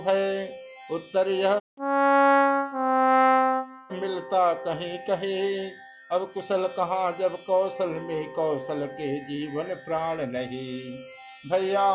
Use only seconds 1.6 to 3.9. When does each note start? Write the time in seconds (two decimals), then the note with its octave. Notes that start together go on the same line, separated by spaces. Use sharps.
1.80 C#4
2.75 C4